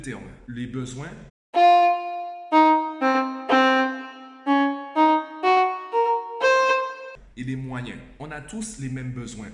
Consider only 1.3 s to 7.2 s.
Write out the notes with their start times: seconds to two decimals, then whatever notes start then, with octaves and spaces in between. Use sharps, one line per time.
1.55 F4
2.52 D#4
3.02 C4
3.49 C4
4.47 C#4
4.96 D#4
5.44 F#4
5.93 A#4
6.41 C5